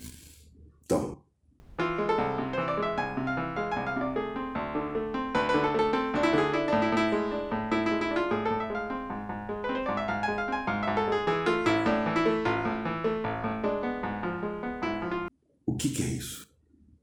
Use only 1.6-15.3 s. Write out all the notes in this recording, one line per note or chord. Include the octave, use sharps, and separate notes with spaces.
E3 F4
G#3
A4
C2
C3
E3 C5
D5
G#3
E5
C2 G#5
C3
F5
E3
G#3 F5
C2 G#5
F5
C3 D5
A3 G#4
C4
D2
D3
A3
C4
D2 B4
B4
D3
A4
A3 A4
C4 A4
D2 D4
E4
D3 G#4
D4 E4
A2 D4
E4
A2 E4
G#3
D4
A2
A2 E4
E4
G#3
E4
D4
F4
A2 G#4
A2 A4
E5
G#3 F5
C4
G#2
G#2
G#3
B4
C4
C5
G#2 D5
E5
G#2 F5
G#3 G#5
F5
C4 G#5
G#2 F5
G#2 E5
A4
G#3 G#4
E3 G#4
A3 F4
A1 E4
A2 D4
E3
E4
A3
A1 F4
A2
E3
A3
A1
A2
G#3 D4
B3
G#2
F3
G#3
B3
G#2 E4
F3
F4